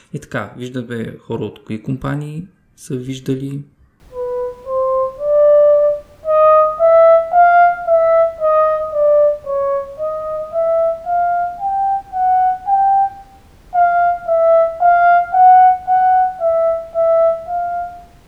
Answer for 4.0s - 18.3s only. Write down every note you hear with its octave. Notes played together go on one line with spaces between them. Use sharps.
B4
C5
D5
D#5
E5
F5
E5
D#5
D5
C#5
D#5
E5
F5
G5
F#5
G5
F5
E5
F5
F#5
F#5
E5
E5
F5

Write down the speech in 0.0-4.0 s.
И така, виждаме хора от кои компании са виждали,